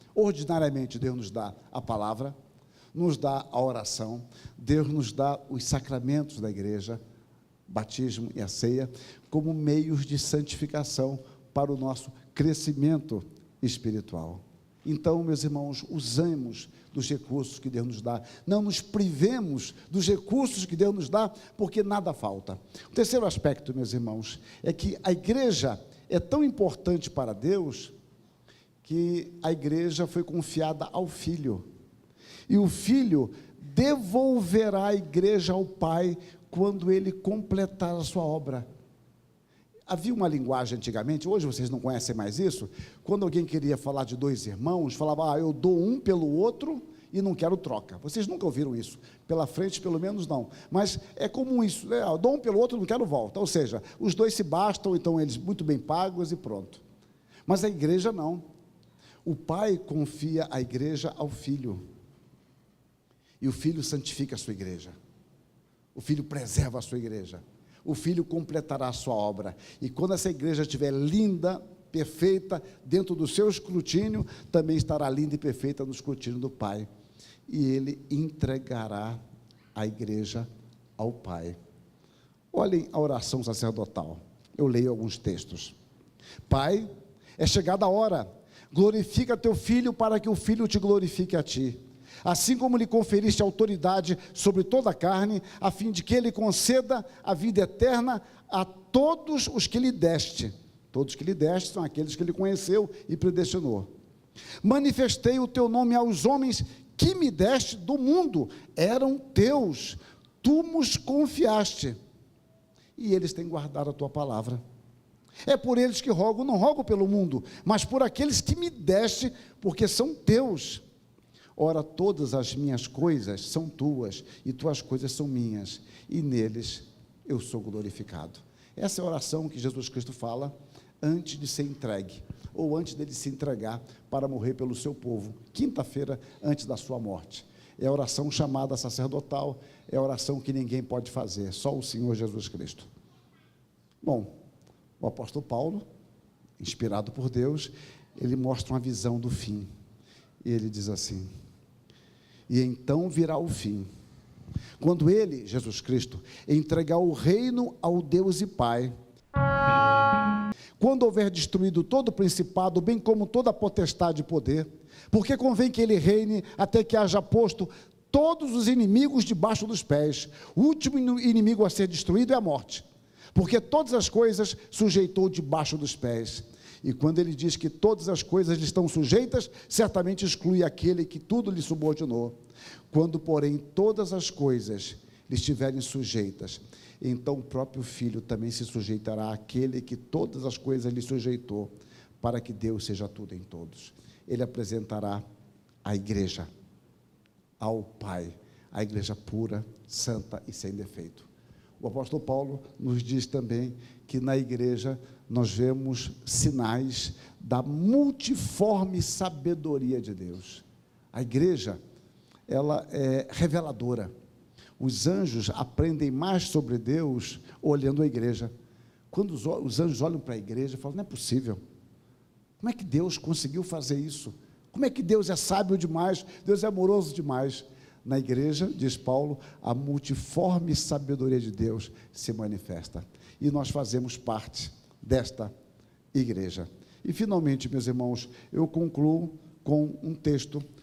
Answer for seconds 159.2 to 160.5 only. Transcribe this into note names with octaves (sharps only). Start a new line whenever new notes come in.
F1 C#4
A2
G#3